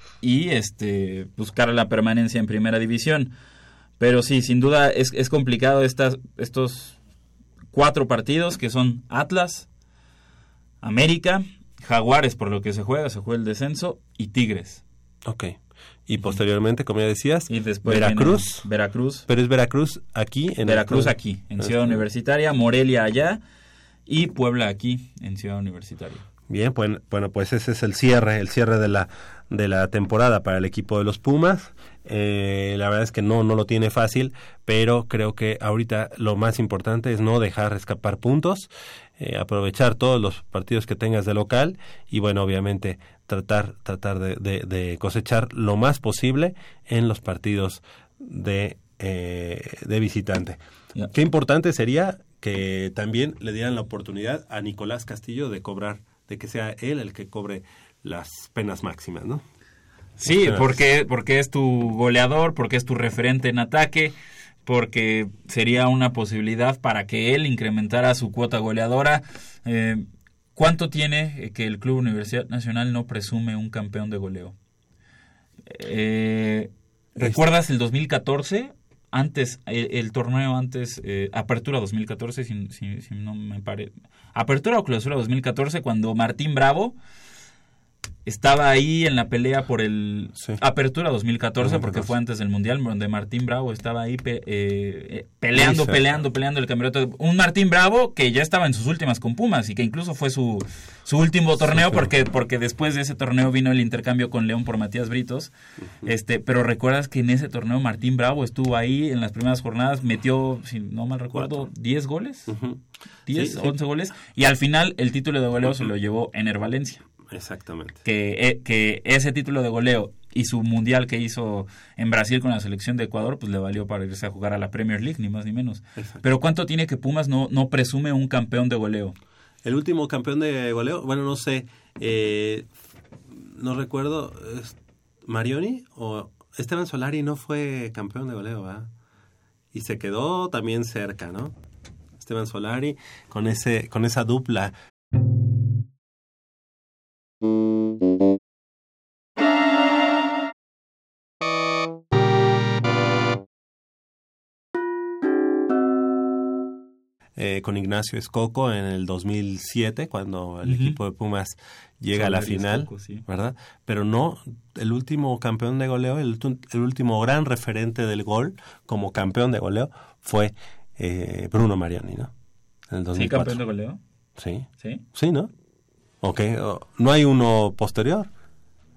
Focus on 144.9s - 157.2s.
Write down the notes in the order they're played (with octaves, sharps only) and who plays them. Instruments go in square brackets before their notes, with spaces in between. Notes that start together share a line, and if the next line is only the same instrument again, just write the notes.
[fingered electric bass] A2 C3
[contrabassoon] A2
F#2
G2
[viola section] C#4 D4 E5 F5 A#5
[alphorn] E3 [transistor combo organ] D5 D#5 C#6
[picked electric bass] A#2 C#3 [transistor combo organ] G3 A#4 [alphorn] G4
[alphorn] G2 [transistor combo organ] B3 F4 D5
[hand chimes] F4
C#4 D#4 F#4 G#4
C4 F#4 D#5 E6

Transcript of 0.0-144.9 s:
y este buscar la permanencia en primera división. Pero sí, sin duda es, es complicado estas, estos cuatro partidos que son Atlas, América, Jaguares por lo que se juega, se juega el descenso y Tigres. Ok. Y posteriormente, como ya decías, Y después Veracruz. Veracruz. Pero es Veracruz aquí en Veracruz el- aquí, en Ciudad Universitaria, Morelia allá y Puebla aquí, en Ciudad Universitaria. Bien, pues, bueno, pues ese es el cierre, el cierre de la, de la temporada para el equipo de los Pumas. Eh, la verdad es que no, no lo tiene fácil, pero creo que ahorita lo más importante es no dejar escapar puntos, eh, aprovechar todos los partidos que tengas de local y bueno, obviamente tratar, tratar de, de- de cosechar lo más posible en los partidos de, eh, de visitante. Qué importante sería que también le dieran la oportunidad a Nicolás Castillo de cobrar, de que sea él el que cobre las penas máximas, ¿no? Sí, porque, porque es tu goleador, porque es tu referente en ataque, porque sería una posibilidad para que él incrementara su cuota goleadora. Eh, ¿Cuánto tiene eh, que el Club Universidad Nacional no presume un campeón de goleo? Eh, ¿Recuerdas el 2014? Antes, el, el torneo antes, eh, Apertura 2014, si, si- si no me pare... Apertura o Clausura 2014, cuando Martín Bravo estaba ahí en la pelea por el Apertura 2014, porque fue antes del Mundial, donde Martín Bravo estaba ahí pe- eh, eh, peleando, peleando, peleando el campeonato. Un Martín Bravo que ya estaba en sus últimas con Pumas y que incluso fue su, su último torneo porque, porque después de ese torneo vino el intercambio con León por Matías Britos. este Pero recuerdas que en ese torneo Martín Bravo estuvo ahí en las primeras jornadas, metió, si no mal recuerdo, 10 goles. 10, Sí, sí. 11 goles. Y al final el título de goleo se lo llevó Ener Valencia Exactamente. que, eh, que ese título de goleo y su mundial que hizo en Brasil con la selección de Ecuador, pues le valió para irse a jugar a la Premier League, ni más ni menos. Pero ¿cuánto tiene que Pumas no, no presume un campeón de goleo? El último campeón de goleo, bueno, no sé, eh, no recuerdo, ¿es Marioni o Esteban Solari no fue campeón de goleo, ¿verdad? Y se quedó también cerca, ¿no? Esteban Solari con ese con esa dupla